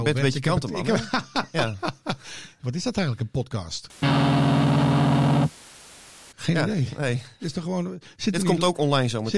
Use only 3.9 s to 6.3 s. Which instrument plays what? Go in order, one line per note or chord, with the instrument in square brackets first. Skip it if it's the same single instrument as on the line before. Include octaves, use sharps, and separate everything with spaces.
[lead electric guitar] D#2 C#3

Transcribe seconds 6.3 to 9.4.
Geen ja idee. nee. Is er gewoon, zit Dit komt ook online zo meteen.